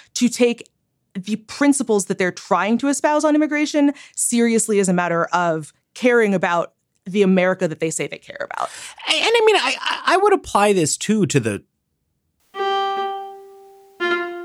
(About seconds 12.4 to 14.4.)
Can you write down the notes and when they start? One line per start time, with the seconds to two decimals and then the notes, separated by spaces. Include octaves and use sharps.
12.55 G4
14.01 F4